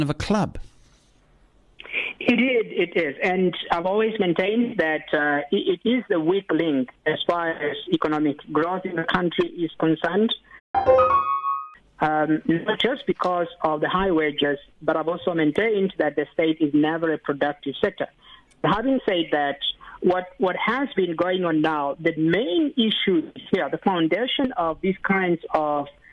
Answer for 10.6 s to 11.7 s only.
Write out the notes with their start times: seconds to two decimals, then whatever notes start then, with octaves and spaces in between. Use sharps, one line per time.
10.74 G5
10.86 C5
10.98 D#6
11.10 C#6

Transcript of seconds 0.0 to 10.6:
of a club. It is, it is. And I've always maintained that uh, it, it is the weak link as far as economic growth in the country is concerned